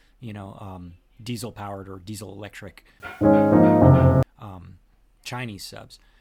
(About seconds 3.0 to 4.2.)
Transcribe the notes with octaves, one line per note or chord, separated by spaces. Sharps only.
G#2 D#3 G#3 C#4
G#2 F3 A#3 D#4
F#1 F2 C3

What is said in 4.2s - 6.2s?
um, Chinese subs,